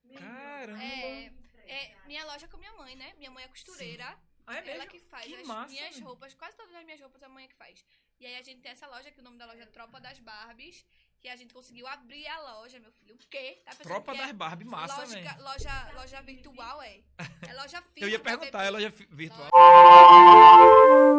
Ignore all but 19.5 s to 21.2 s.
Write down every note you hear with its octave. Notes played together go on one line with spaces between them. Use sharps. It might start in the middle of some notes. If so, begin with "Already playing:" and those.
C5 A5 C6
F4
F4
A4
C5
D4